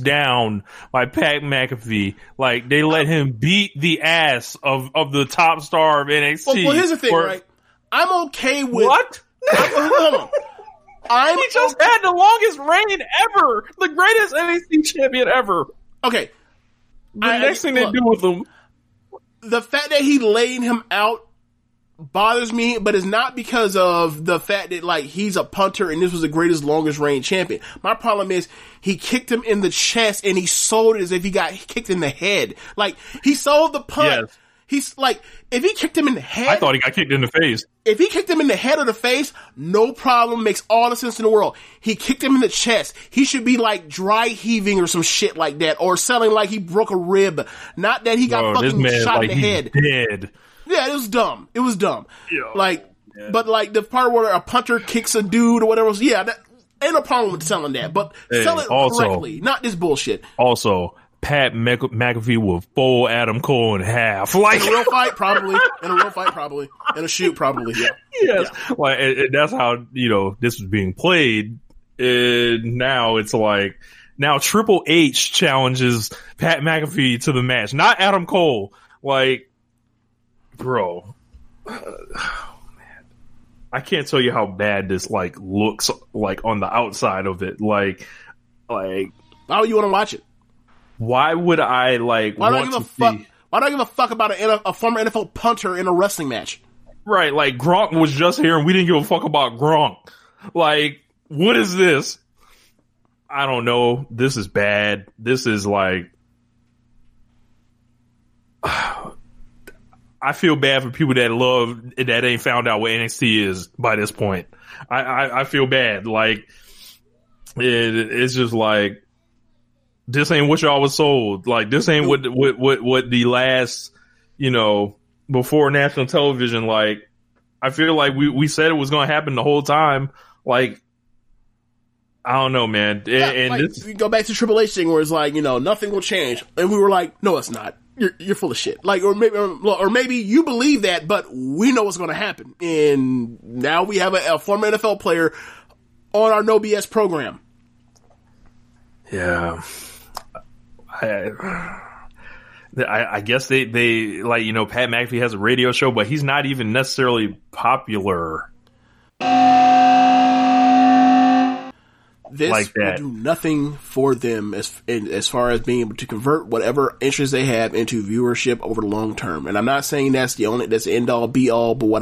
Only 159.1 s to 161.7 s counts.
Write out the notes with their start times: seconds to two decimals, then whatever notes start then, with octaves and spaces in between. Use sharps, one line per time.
159.21 C4 F#4